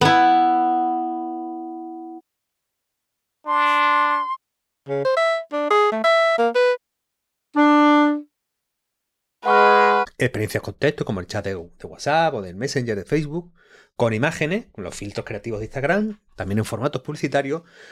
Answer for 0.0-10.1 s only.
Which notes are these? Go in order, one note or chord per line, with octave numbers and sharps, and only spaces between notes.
B3 E4
D4 C6
C#3
C5
E5
D4
G#4
A3
E5
A#3
B4
D4
G#3 B4 F#5 C#6 F6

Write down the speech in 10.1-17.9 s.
Experiencias con texto, como el chat de, WhatsApp o del Messenger de Facebook, con imágenes, con los filtros creativos de Instagram, también en formatos publicitarios,